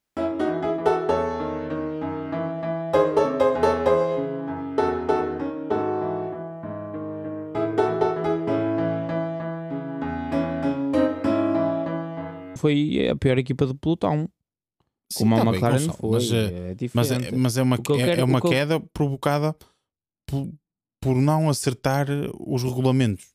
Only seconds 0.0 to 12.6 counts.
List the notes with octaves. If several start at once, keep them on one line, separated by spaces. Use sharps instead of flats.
F#2 C#4 E4
D#4 F#4
E3
E4 G#4
E3
F#4 A4
E2 A4 C#5
D#3
D#3
F#2
E3
E3
D#3 G#4 C5
A4 C#5
C3
G#4 C5
E2
A4 C#5
E3 G#4 C5
C#3
F#2
E2 F#4 A4
D#3 F#4 A4
D#3 C#4
G#2 F#4 A4
E3
E3
G#2
D#3
D#3
A2 E4 G#4
F#4 A4
E3
F#4 A4
E3
E4 G#4
A2 C#4 E4
E3
E3
E3
C#3
E2
E3 C#4
C#3 C#4
F#2 C4 D#4
G#2 C#4 E4
E3
E3
F#2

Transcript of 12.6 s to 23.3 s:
foi a pior equipa do pelotão. Sim, Como a tá bem, McLaren Gonçalo, foi. mas, eh, é Mas é, mas é uma, que é- quero- é uma o que eu- queda provocada por, por não acertar os regulamentos.